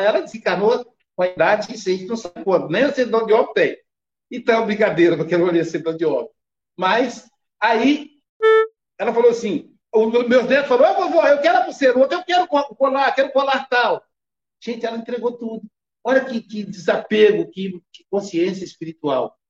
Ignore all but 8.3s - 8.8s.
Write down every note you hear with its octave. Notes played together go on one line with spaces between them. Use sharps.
A4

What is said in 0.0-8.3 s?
Ela desencarnou com a idade que a gente não sabe quanto, nem a certidão de óbito tem. Então, brincadeira, porque eu não olhei a certidão de óbito. Mas, aí,